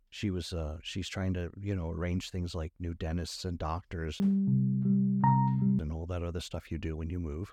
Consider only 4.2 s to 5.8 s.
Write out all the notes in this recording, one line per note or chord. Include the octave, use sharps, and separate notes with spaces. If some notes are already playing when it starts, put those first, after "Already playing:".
Already playing: G3
C3
G3
C3 A#5
G3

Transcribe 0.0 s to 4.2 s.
she was uh, she's trying to you know arrange things like new dentists and doctors